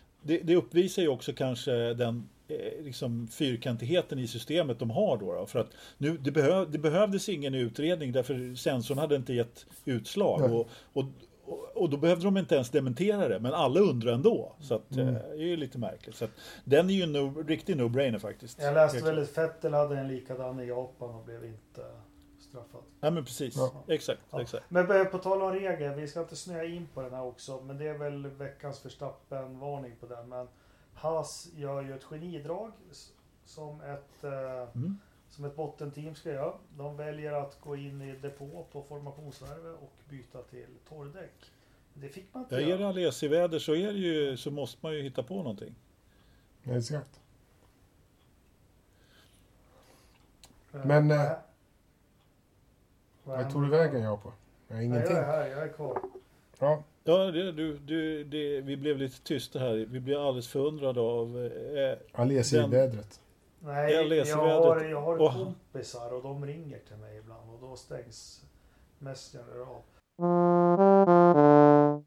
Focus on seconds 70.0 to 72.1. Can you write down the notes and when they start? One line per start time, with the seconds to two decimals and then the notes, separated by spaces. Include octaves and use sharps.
70.21 F3
70.78 G3
71.07 F3
71.34 D3